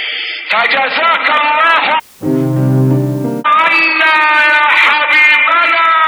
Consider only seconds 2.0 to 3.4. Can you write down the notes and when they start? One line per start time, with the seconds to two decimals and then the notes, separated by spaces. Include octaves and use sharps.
2.23 C3 D#3
2.56 G3
2.90 D4
3.24 A#3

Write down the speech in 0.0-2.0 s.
فجزاك الله